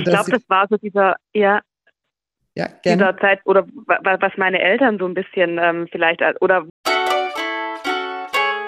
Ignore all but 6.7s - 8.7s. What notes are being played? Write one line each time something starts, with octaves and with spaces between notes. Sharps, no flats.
C#4 F#4 A4 E5
E5
D5
A3 E4 A4
C#4 F#4 A4
A3 E4 G#4 C#5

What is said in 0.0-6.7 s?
glaube, das war so dieser, ja, ja, gerne. dieser Zeit oder was meine Eltern so ein bisschen ähm, vielleicht oder